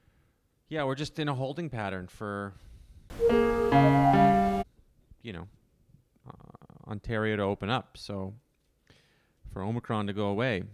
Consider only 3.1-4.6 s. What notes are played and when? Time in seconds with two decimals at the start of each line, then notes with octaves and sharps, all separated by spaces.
3.20 A#4
3.29 A#3 G#4
3.72 C#3 F5
3.82 D#5
3.92 F5
4.03 G5
4.13 G3 F5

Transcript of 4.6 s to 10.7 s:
you know, uh, Ontario to open up. So for Omicron to go away.